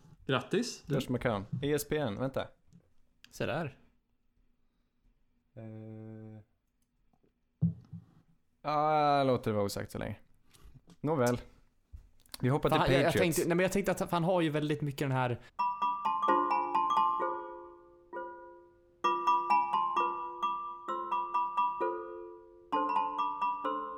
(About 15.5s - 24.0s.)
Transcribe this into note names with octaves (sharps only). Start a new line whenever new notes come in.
B5 D6
B5 D6
A5 C6
D6
D4 F4 G#4 C5 A5 C6
G#5 B5
A5 C6
D6
A5 C6
F4 G#4 C5
F4 G#4 C5
F4 B4 B5 D6
B5 D6
G#5 B5
A5 C6
F4 B4 B5 D6
B5 D6
F4 A4 C5 C6 E6
B5 D6
B5 D6
B5 D6
F4 A4 C5
D4 A4 C5 A5 C6
B5
A5 C6
B5 D6
B5 D6
D4 A4 C5 C6 E6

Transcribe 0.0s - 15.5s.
grattis. Josh McCown. ESPN, vänta. Se där. Uh... Ah, låter det vara osagt så länge. Nåväl. Vi hoppar till jag, Patriots. jag, tänkte, nej, men jag tänkte att han har ju väldigt mycket den här